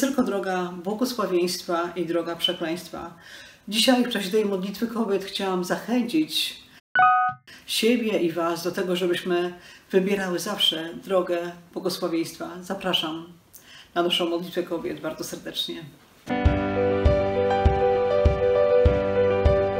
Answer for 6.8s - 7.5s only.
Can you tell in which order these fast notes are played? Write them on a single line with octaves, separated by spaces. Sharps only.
F#6 F#5 D#6